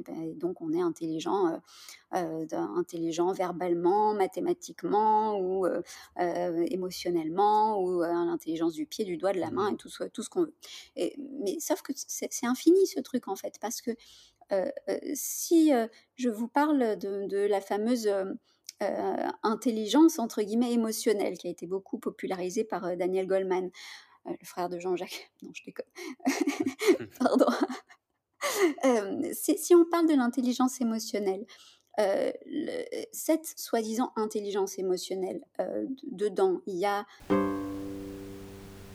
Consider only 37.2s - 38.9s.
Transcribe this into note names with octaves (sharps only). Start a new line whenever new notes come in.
G2 C5 C#5